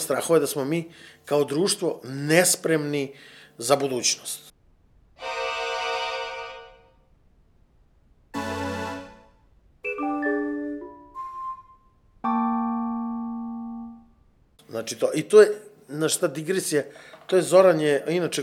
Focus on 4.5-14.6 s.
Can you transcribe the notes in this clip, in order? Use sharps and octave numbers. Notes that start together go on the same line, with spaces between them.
A#4 C5 E5 F#5 D6 D#6
F#2 A3 C#4 B4 A5
G#4 B4 D7 E7
D4 G5 D6
G#4 D5 A6
F4
C6
A#3 G5 A5 C#6 D6